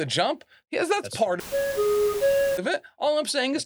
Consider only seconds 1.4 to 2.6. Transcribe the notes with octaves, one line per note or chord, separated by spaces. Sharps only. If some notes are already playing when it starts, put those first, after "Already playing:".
C#5
G#4
C#5